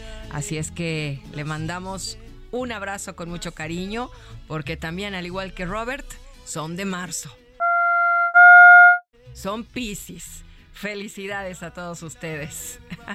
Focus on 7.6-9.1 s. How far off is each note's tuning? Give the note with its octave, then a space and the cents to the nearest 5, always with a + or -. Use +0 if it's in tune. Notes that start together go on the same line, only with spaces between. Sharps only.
F5 -15
F5 +30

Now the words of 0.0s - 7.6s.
Así es que le mandamos un abrazo con mucho cariño, porque también, al igual que Robert, son de marzo,